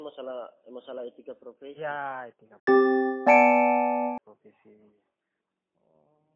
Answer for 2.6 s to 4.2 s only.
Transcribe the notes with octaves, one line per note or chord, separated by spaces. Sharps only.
C4 G4 A6
B3 D5 G#5 A5 C#7 D7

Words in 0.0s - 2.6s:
masalah masalah etika profesi. ya etika